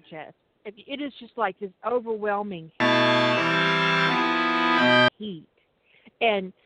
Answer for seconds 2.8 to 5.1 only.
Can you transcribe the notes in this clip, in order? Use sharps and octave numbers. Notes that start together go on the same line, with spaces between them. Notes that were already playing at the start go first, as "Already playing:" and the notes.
Already playing: B2 A3 E4 F5 A5
E3 G3 C4 E4
F3 B3 E4
B2 G5 B5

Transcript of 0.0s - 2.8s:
chest. It is just like this overwhelming